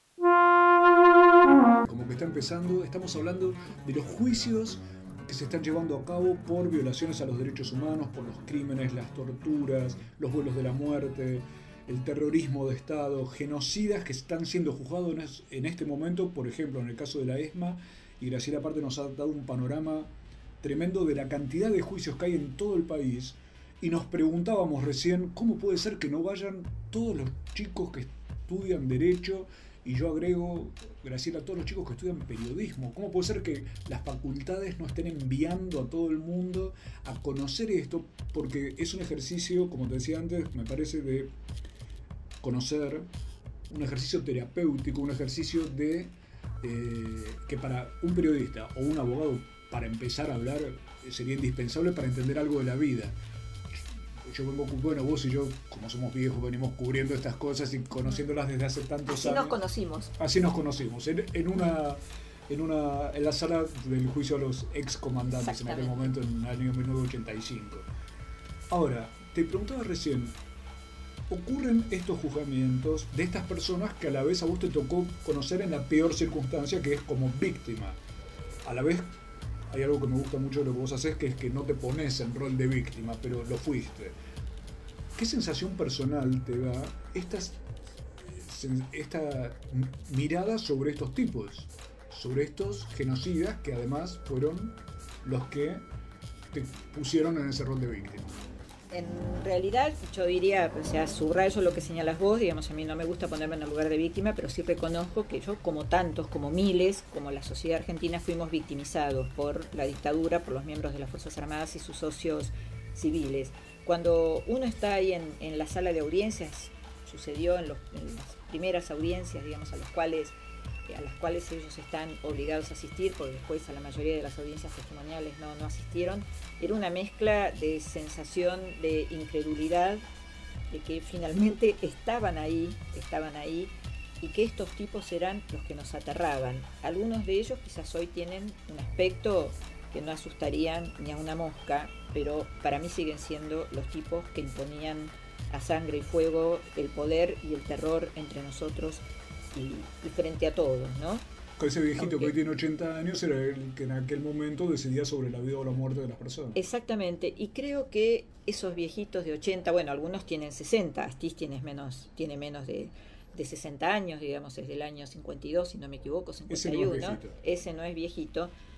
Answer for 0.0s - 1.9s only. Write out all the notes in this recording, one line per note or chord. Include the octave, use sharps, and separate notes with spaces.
F4
C#4
A#3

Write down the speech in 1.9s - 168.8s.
como que está empezando. Estamos hablando de los juicios que se están llevando a cabo por violaciones a los derechos humanos, por los crímenes, las torturas, los vuelos de la muerte, el terrorismo de Estado, genocidas que están siendo juzgados en este momento, por ejemplo, en el caso de la ESMA, y Graciela aparte nos ha dado un panorama tremendo de la cantidad de juicios que hay en todo el país, y nos preguntábamos recién cómo puede ser que no vayan todos los chicos que estudian derecho y yo agrego, Graciela, a todos los chicos que estudian periodismo. ¿Cómo puede ser que las facultades no estén enviando a todo el mundo a conocer esto? Porque es un ejercicio, como te decía antes, me parece de conocer, un ejercicio terapéutico, un ejercicio de eh, que para un periodista o un abogado, para empezar a hablar, sería indispensable para entender algo de la vida yo vengo, bueno, vos y yo, como somos viejos, venimos cubriendo estas cosas y conociéndolas desde hace tantos años. Así nos conocimos. Así nos conocimos, en, una en, una, en la sala del juicio a los excomandantes en aquel momento, en el año 1985. Ahora, te preguntaba recién, ocurren estos juzgamientos de estas personas que a la vez a vos te tocó conocer en la peor circunstancia, que es como víctima. A la vez hay algo que me gusta mucho de lo que vos haces, que es que no te pones en rol de víctima, pero lo fuiste. ¿Qué sensación personal te da estas, esta mirada sobre estos tipos? Sobre estos genocidas que además fueron los que te pusieron en ese rol de víctima en realidad yo diría, o sea, subrayo lo que señalas vos, digamos, a mí no me gusta ponerme en el lugar de víctima, pero sí reconozco que yo, como tantos, como miles, como la sociedad argentina, fuimos victimizados por la dictadura, por los miembros de las Fuerzas Armadas y sus socios civiles. Cuando uno está ahí en, la sala de audiencias, sucedió en, en las primeras audiencias, digamos, a las cuales a las cuales ellos están obligados a asistir, porque después a la mayoría de las audiencias testimoniales no, no asistieron, era una mezcla de sensación de incredulidad, de que finalmente estaban ahí, estaban ahí, y que estos tipos eran los que nos aterraban. Algunos de ellos quizás hoy tienen un aspecto que no asustarían ni a una mosca, pero para mí siguen siendo los tipos que imponían a sangre y fuego el poder y el terror entre nosotros y, frente a todos, ¿no? Ese viejito que hoy tiene 80 años era el que en aquel momento decidía sobre la vida o la muerte de las personas. Exactamente, y creo que esos viejitos de 80, bueno, algunos tienen 60, Astis tiene menos, tiene menos de, de 60 años, digamos, es del año 52, si no me equivoco, 51. Ese no es, Ese no es viejito